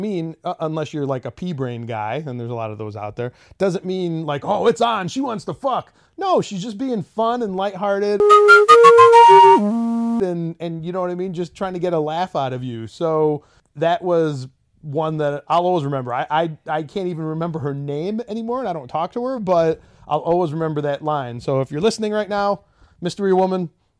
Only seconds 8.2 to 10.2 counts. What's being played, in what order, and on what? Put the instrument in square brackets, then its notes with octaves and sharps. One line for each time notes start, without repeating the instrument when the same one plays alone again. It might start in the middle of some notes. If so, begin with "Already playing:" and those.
Already playing: [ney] G#4
[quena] D#6
F6
[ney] A#4 [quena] D#6
[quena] C#6
C6
A#5
[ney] G4
G4
G#3
A#3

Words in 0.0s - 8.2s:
mean, uh, unless you're like a pea brain guy, and there's a lot of those out there, doesn't mean like, oh, it's on, she wants to fuck. No, she's just being fun and lighthearted,